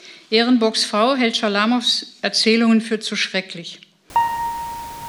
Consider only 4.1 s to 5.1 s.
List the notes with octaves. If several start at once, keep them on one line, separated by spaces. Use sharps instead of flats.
A#5